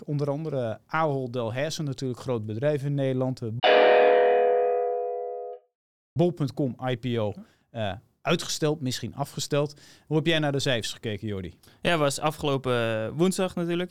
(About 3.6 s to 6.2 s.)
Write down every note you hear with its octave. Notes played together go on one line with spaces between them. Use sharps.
G#4 B4 D5 D#5 F5 F#5